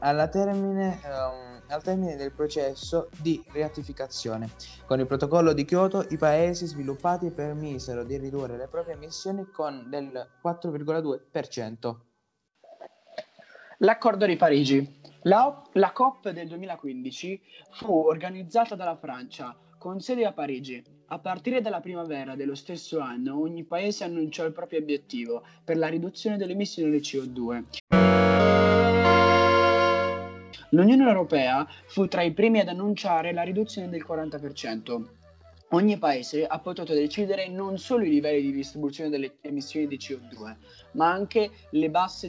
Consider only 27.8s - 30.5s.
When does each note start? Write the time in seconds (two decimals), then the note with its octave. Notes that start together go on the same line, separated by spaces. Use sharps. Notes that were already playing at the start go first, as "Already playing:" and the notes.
27.93 F#2 E3 F#3 A#3 C#5 F5
28.39 G#3
29.05 F4 C#5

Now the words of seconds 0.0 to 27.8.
alla termine ehm, al termine del processo di ratificazione. Con il protocollo di Kyoto i paesi sviluppati permisero di ridurre le proprie emissioni con del 4,2%. L'accordo di Parigi. La, la COP del 2015 fu organizzata dalla Francia con sede a Parigi. A partire dalla primavera dello stesso anno, ogni paese annunciò il proprio obiettivo per la riduzione delle emissioni di CO2.